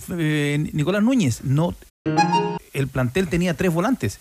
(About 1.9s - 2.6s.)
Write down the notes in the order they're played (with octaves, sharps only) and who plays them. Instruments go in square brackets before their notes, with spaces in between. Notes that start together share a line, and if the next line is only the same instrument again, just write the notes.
[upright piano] D#3
[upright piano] F3 [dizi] G#5
[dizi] A#5
[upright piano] G#3